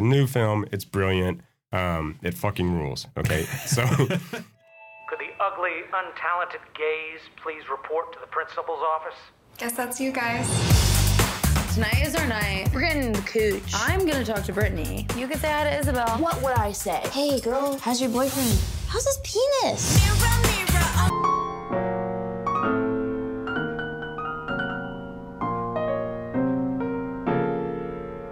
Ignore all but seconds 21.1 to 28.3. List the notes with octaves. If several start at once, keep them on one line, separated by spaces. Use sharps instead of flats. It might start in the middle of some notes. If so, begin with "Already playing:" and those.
Already playing: C#3 F3 A3 A#5 C6
C#6
A#2 F#3 A#3
C#6
D#6
A2 A3 C4 F6
F6
D#3 A#3 F#6
F#6
F#6
D#6
F6
C3 F#3 A#3 F6
F#6
F6
A#2 F3 A#3 C6
D#5
C#5
C3 F#3 C4 C5
A#4
C#3 F3 A#3 A4